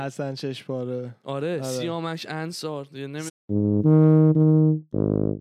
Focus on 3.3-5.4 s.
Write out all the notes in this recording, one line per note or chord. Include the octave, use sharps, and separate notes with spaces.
G#2
D#3
D#3
G#1